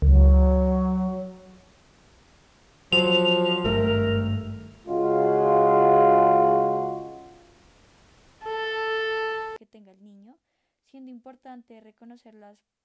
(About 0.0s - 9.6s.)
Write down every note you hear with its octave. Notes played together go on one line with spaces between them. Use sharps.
C#2 F#3
F3 F#3 F7
G#1 G2 A3 A#4
C#3 G#3 F4 F#4
A4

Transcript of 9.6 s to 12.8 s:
que tenga el niño, siendo importante reconocerlas